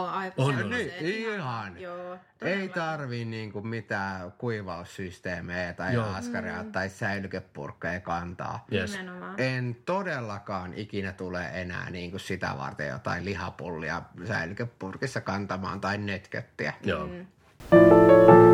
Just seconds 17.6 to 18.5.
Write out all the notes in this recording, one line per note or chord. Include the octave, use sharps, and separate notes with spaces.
A2 F3 D5
A4
C#5
A#2 F3 A4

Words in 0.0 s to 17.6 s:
Oh, aivan on, niin, ihan. Joo, Ei tarvi niin kuin mitään kuivaussysteemejä tai Joo. askaria mm. tai säilykepurkkeja kantaa. Yes. En todellakaan ikinä tule enää niin kuin sitä varten jotain lihapullia säilykepurkissa kantamaan tai netköttiä. Joo. Mm.